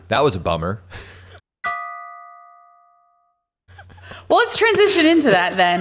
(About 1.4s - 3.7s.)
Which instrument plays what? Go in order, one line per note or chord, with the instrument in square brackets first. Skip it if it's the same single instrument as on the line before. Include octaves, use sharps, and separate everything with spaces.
[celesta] F5 D6 D#6 F#6 B6